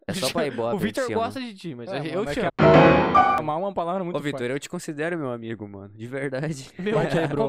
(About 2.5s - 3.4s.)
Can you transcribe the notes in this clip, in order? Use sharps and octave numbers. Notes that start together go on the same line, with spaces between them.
F#1 D#2 D#3 F#3 A#4 E5
D#1 B1 E3 C#4 F#4 C5
E1
F#5 G5 D6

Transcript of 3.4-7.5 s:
amar é uma palavra muito Ô, Vitor, forte. eu te considero meu amigo, mano. De verdade. Meu aí, bro.